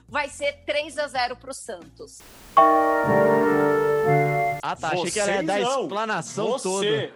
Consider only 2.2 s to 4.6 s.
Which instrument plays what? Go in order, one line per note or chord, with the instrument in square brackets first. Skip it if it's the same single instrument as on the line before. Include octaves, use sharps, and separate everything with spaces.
[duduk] D#4 [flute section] A#4 D5 [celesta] E5 G5 C#6
[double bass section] D3 G3 [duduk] A3
[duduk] A4
[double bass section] D3 [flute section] F#4 F5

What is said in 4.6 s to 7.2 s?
Ah, tá. Achei que era Vocês dar a não. explanação Você. toda.